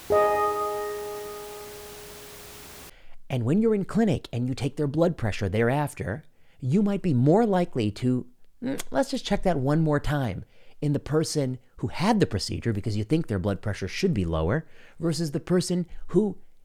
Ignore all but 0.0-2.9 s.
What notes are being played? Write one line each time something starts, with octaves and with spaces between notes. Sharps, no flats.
G#4 D#5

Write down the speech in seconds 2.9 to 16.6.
And when you're in clinic and you take their blood pressure thereafter, you might be more likely to, mm, let's just check that one more time in the person who had the procedure because you think their blood pressure should be lower versus the person who